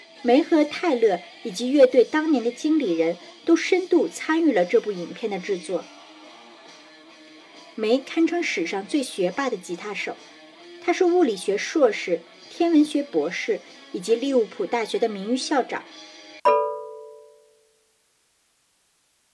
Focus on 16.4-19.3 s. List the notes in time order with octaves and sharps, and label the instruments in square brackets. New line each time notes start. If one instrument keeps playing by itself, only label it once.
[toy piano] A4 B4 D5 B5